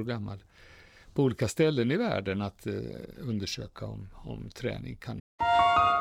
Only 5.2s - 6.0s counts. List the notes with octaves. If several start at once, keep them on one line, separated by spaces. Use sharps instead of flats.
F5 A#5
C#6
D#6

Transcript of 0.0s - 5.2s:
gammal på olika ställen i världen att eh, undersöka om, om träning kan